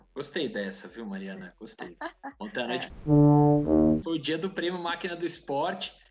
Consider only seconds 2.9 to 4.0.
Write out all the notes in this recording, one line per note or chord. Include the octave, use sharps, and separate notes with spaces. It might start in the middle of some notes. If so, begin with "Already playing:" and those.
D3
D#2